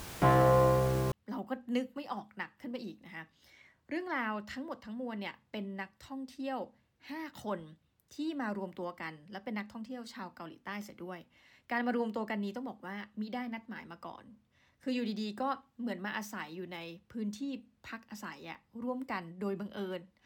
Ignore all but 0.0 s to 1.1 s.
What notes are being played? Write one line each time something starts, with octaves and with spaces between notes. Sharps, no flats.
C2 E4 C6 A6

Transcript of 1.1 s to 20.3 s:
เราก็นึกไม่ออกหนักขึ้นไปอีกนะคะเรื่องราวทั้งหมดทั้งมวลเนี่ยเป็นนักท่องเที่ยว 5 คน ที่มารวมตัวกัน และเป็นนักท่องเที่ยวชาวเกาหลีใต้เสียด้วยการมารวมตัวกันนี้ต้องบอกว่ามิได้นัดหมายมาก่อนคืออยู่ดีๆ ก็เหมือนมาอาศัยอยู่ในพื้นที่พักอาศัยอะร่วมกันโดยบังเอิญ